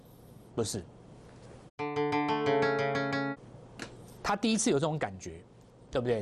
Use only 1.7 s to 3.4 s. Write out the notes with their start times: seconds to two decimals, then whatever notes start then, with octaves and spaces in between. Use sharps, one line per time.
1.79 D3
1.96 D3
2.12 D3
2.28 A3
2.46 C#3
2.62 C#4
2.79 C#3
2.95 C#4
3.12 C#4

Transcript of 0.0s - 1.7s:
不是。